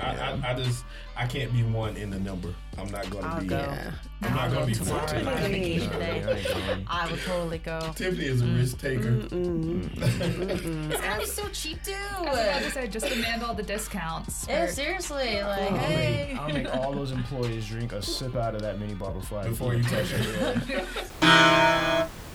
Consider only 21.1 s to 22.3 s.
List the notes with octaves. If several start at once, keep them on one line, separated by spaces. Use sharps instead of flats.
C3 E3 D#4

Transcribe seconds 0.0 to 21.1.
I, I, I just I can't be one in the number. I'm not going to I'll be. go. Yeah. I'm not going to be tomorrow. fourteen. I have vacation Yeah, day. I ain't going. I would totally go. Tiffany is a risk taker. It's gonna be so cheap too. I was about to say, just demand all the discounts. Yeah, for- seriously, like, I'll hey, make, I'll make all those employees drink a sip out of that mini bar before I Before you touch it.